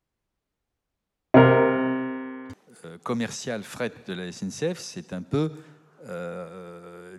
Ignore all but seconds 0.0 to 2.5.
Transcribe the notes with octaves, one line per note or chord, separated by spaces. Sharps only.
C3 A#4